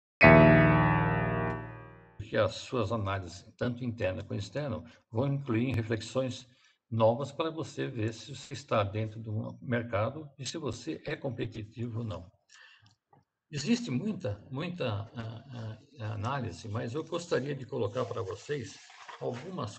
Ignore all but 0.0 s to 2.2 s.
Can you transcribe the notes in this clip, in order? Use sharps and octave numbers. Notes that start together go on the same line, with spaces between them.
A#1 D#2 E5 B6 C#7 D#7